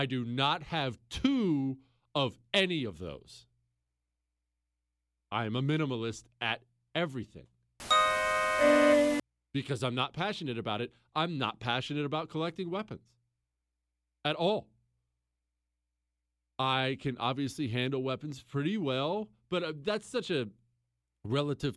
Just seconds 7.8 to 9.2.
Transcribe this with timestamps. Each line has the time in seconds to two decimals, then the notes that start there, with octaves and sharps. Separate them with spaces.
7.91 C5 D#5 F#5 D#6
8.59 B3 D4 D5